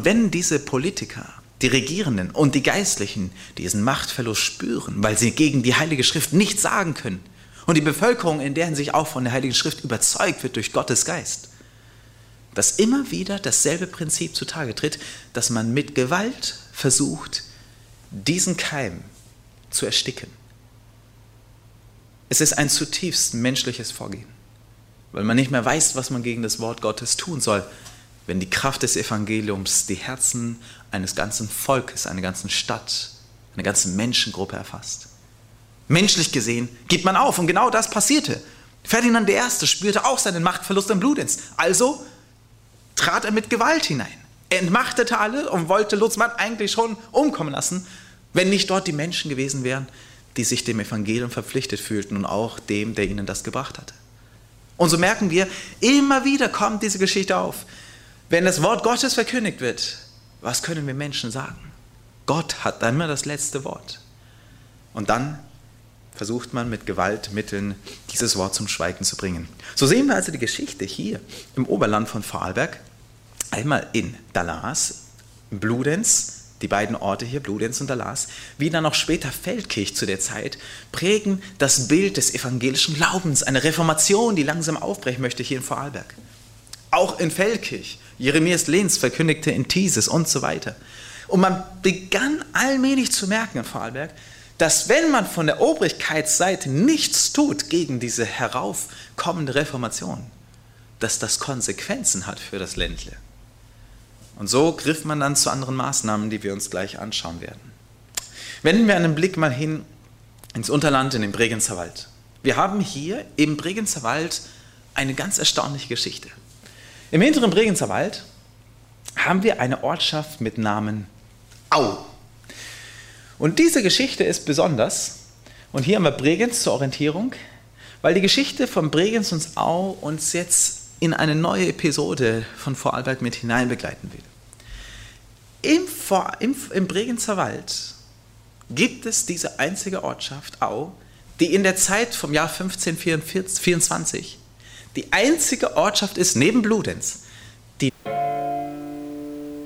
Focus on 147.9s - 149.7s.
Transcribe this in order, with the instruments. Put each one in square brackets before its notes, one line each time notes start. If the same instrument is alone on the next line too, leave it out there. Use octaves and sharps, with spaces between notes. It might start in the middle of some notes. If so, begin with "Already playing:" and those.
[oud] D3 F4 C#5